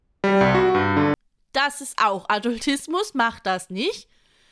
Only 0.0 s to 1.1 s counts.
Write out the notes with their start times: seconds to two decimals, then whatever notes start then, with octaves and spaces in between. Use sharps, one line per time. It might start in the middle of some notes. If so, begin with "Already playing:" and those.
0.24 G3
0.41 C2
0.55 F#4
0.75 G2
0.97 D3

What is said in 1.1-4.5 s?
das ist auch Adultismus, macht das nicht.